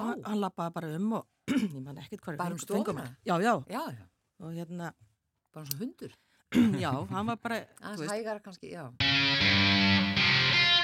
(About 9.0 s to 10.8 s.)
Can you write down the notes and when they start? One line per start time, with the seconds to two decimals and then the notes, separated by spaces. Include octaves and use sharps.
9.01 C#3
9.41 G2
10.17 C3 F3
10.54 F4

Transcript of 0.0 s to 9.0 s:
hann, hann lappaði bara um og ég man ekkert hvað Bara um stofuna? Já, já, Já, já, og hérna, bara svo hundur. já, hann var bara, þú veist, hægar kannski, já.